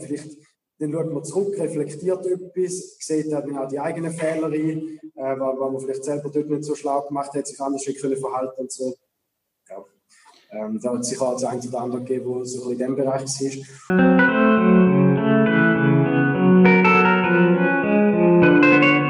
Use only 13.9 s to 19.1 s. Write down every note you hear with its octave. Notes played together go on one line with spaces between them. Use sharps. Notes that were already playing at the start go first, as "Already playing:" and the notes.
Already playing: F#3
C4
B4
A3 C5
F#3
C#3
A3
E3 B4
C#3
B3
F#3
B3 A#4
A4
F#3
A#4
F3 B4
C#4
G#3
F3
D3 B4
C5
B3
C#5